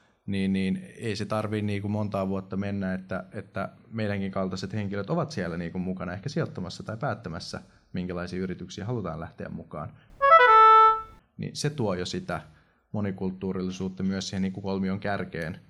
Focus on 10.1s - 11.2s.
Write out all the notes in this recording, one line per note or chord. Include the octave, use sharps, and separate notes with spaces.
C#5
E5
B4
A4